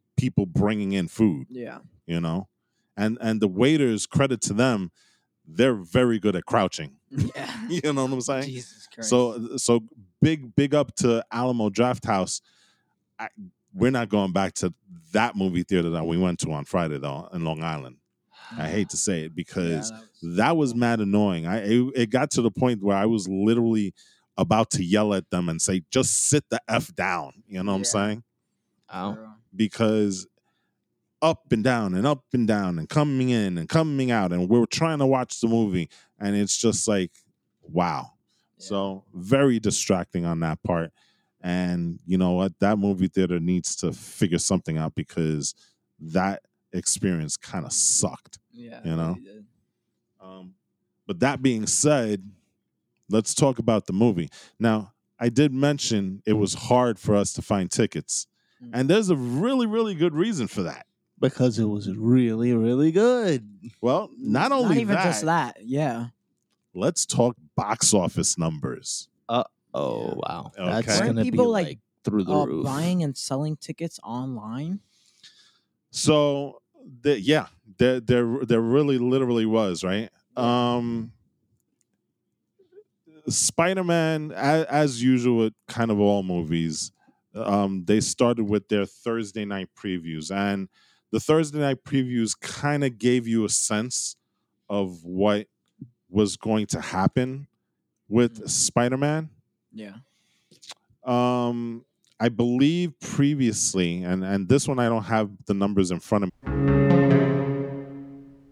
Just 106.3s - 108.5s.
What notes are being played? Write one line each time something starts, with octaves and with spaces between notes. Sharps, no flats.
C2 C#3
C2
F3
C3